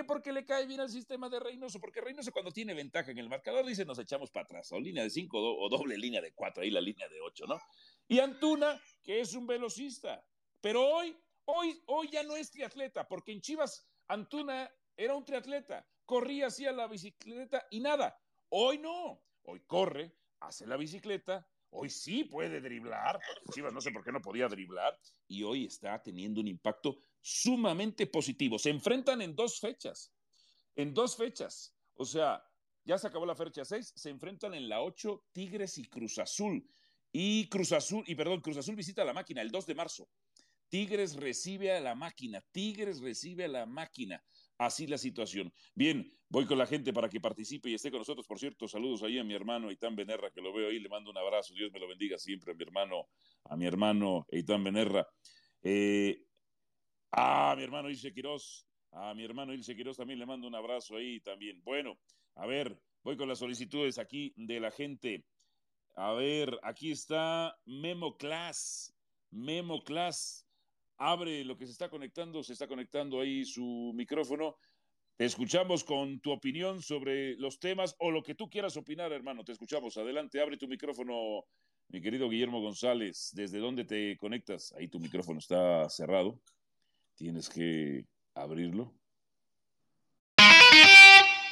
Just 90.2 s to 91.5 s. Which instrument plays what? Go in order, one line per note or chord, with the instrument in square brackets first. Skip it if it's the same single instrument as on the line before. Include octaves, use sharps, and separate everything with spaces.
[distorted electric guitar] G#3
E4
B4
D#4
G4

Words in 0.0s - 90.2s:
Porque le cae bien al sistema de Reynoso. Porque Reynoso cuando tiene ventaja en el marcador dice nos echamos para atrás. O línea de 5 o doble línea de 4, ahí la línea de 8, ¿no? Y Antuna, que es un velocista. Pero hoy, hoy, hoy ya no es triatleta, porque en Chivas Antuna era un triatleta. Corría, hacía la bicicleta y nada. Hoy no. Hoy corre, hace la bicicleta, Hoy sí puede driblar. Chivas no sé por qué no podía driblar. Y hoy está teniendo un impacto sumamente positivo. Se enfrentan en dos fechas. En dos fechas. O sea, ya se acabó la fecha 6. Se enfrentan en la 8 Tigres y Cruz Azul. Y Cruz Azul, y perdón, Cruz Azul visita la máquina el 2 de marzo. Tigres recibe a la máquina. Tigres recibe a la máquina así la situación. Bien, voy con la gente para que participe y esté con nosotros. Por cierto, saludos ahí a mi hermano Eitan Benerra, que lo veo ahí, le mando un abrazo. Dios me lo bendiga siempre a mi hermano, a mi hermano Eitan Benerra. Eh, a mi hermano Ilse Quiroz, a mi hermano Ilse Quiroz también le mando un abrazo ahí también. Bueno, a ver, voy con las solicitudes aquí de la gente. A ver, aquí está Memo Class. Memo Class abre lo que se está conectando, se está conectando ahí su micrófono. Te escuchamos con tu opinión sobre los temas o lo que tú quieras opinar, hermano. Te escuchamos. Adelante, abre tu micrófono, mi querido Guillermo González. ¿Desde dónde te conectas? Ahí tu micrófono está cerrado. Tienes que abrirlo.